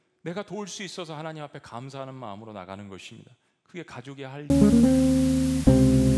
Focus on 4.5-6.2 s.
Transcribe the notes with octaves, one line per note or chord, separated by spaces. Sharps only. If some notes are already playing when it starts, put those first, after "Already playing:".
Already playing: D#2 C#3 C#4
G#3
A#3
C4
C#2 C3 C4